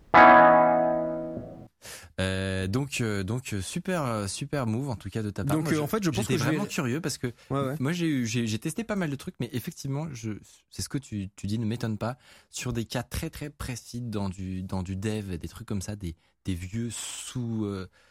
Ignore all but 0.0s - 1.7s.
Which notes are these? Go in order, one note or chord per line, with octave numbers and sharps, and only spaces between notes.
E3 B3 C#4 D#4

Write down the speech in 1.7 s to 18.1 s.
Euh, donc, euh, donc super, super move en tout cas de ta part. Donc, Moi, en fait, je pense j'étais que vais- vraiment curieux parce que Ouais, ouais. moi j'ai eu, j'ai j'ai testé pas mal de trucs, mais effectivement, je, c'est ce que tu, tu dis ne m'étonne pas sur des cas très très précis dans du dans du dev, des trucs comme ça, des des vieux sous euh,